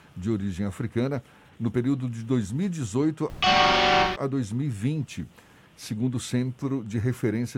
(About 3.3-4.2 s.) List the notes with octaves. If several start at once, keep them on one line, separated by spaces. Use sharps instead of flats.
G3 F#4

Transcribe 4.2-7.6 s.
a 2020 segundo o Centro de Referência